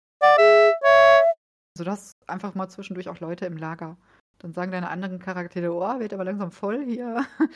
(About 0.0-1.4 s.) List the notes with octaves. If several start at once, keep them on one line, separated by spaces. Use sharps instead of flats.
D5 F#5
G#4 E5
C#5 E5